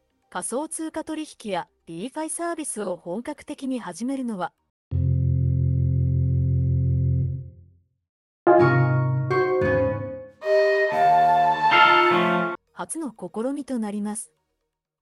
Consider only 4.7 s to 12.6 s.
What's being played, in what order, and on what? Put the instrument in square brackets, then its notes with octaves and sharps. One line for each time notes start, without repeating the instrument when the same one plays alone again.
[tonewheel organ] F2 C3
[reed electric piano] F4 D#5 G#5
[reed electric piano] G#2 C3 [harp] D#4 A#4 C#6
[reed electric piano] F#4 [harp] C5 C#6
[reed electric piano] E2 G#2 [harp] B3 C#4
[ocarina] G4 [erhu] D#5
[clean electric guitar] D#2 [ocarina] F5 [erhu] A5
[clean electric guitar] D#4 A4 F5 [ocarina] F4
[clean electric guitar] F3 A3 C#4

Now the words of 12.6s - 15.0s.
初の試みとなります。